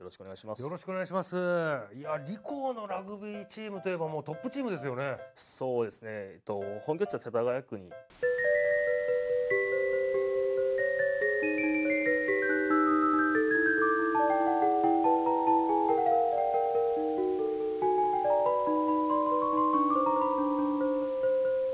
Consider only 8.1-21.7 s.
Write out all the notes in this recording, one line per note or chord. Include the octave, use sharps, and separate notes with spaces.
B4 A6
A#6
D5
B6
D5
A#6
B4
B4
B4
G4 B6
C5
C5
G4
C5
C5
C#5 A#6
C#5 A6
G#4 A#6
D#4 D#7
D7
D#4
D7
C#5 C7
B4 A#6
G4 B6
G6
D#4 F#6
D#4 E6
D#4 D#6
E6
D#4
G6
A4 A6
E4 G#6
G6
A4 D6
E4
D5 A5
G5
E4
F#5
G#4 F#5
E4 G5
B4 A5
B4 A#5
E4 A5
G#4 G#5
A#4 G5
F#5
F5
A#4
D5
G5
A#4 G5
A#4
D#4
F#4
A4
A4
F#4 G#5
G#5
F#4
G5
D5
A#5
B4 B5
D#4 B5
D#4 B5
D5 C6
C6
B4
C#6
D#4 C6
D4 C#6
D6
C5
A#5
C5
B5
D4
D4
C5
C5
C5
C5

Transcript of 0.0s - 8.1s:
よろしくお願いします。よろしくお願いします。いやリコのラグビーチームといえばもうトップチームですよね。そうですね。えっと本拠地は世田谷区に